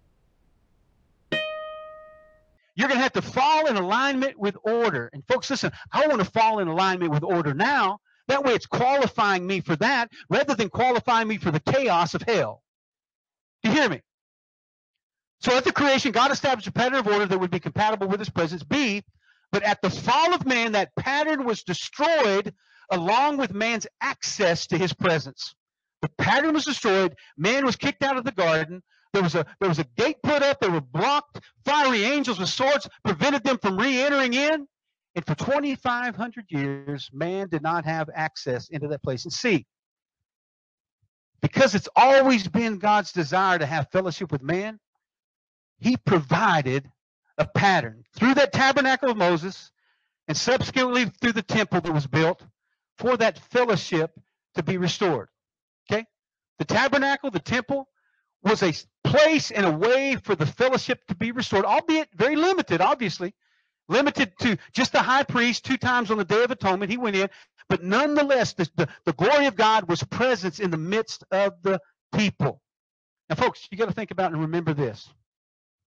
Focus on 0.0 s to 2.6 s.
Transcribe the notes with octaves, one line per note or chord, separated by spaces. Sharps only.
D#5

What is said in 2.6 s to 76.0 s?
You're going to have to fall in alignment with order. And folks, listen, I want to fall in alignment with order now. That way it's qualifying me for that rather than qualifying me for the chaos of hell. Do you hear me? So at the creation, God established a pattern of order that would be compatible with his presence. B, but at the fall of man, that pattern was destroyed along with man's access to his presence. The pattern was destroyed. Man was kicked out of the garden. There was a there was a gate put up. They were blocked. Fiery angels with swords prevented them from re-entering in. And for 2,500 years, man did not have access into that place. And see, because it's always been God's desire to have fellowship with man, He provided a pattern through that tabernacle of Moses and subsequently through the temple that was built for that fellowship to be restored. Okay? The tabernacle, the temple, was a place and a way for the fellowship to be restored, albeit very limited, obviously. Limited to just the high priest two times on the Day of Atonement. He went in. But nonetheless, the, the, the glory of God was present in the midst of the people. Now, folks, you got to think about and remember this.